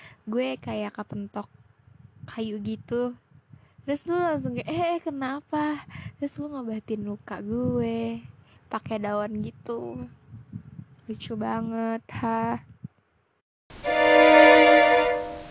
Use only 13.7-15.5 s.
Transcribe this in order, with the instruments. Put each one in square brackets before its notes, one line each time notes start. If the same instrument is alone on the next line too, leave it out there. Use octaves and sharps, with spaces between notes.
[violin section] D#4 B4 D5 F5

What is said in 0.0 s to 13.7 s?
gue kayak kepentok kayu gitu terus lu langsung kayak eh kenapa? Terus lu ngobatin luka gue pakai daun gitu. Lucu banget ha.